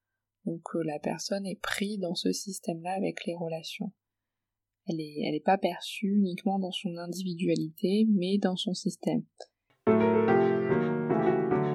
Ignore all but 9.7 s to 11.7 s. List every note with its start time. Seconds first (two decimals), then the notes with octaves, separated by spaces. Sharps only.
9.87 A2 F#3 A3 A4
10.01 A#4
10.14 A4
10.27 C3 F3 A3 G4
10.69 D#3 F#3 A#3
11.10 C#3 E3 A3 F#4
11.19 G4
11.27 F#4
11.51 D3 F#3 A3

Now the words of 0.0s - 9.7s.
Donc la personne est prise dans ce système-là avec les relations. Elle est, elle est pas perçue uniquement dans son individualité, mais dans son système.